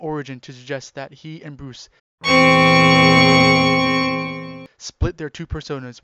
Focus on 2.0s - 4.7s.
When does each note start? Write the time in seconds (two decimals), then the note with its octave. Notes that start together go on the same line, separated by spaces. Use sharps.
2.25 E2 A#2 C4 C#6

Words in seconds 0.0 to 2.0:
origin to suggest that he and Bruce